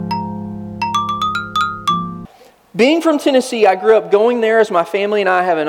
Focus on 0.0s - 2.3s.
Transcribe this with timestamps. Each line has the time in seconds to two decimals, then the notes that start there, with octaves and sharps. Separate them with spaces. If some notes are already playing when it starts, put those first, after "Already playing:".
Already playing: G#2 F3 G#3
0.11 A#5
0.82 A#5
0.95 D6
1.09 D6
1.22 D#6
1.35 F6
1.56 D#6
1.61 F6
1.88 G#2 F3 A#3 D6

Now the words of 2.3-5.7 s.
Being from Tennessee, I grew up going there as my family and I have an